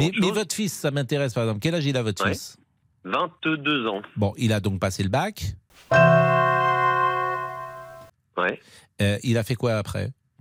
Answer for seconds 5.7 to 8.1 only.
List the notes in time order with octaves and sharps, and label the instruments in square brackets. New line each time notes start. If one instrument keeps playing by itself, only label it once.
[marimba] C3 E3 [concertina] F#4 C5 [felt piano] E5 G6 E7 [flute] C6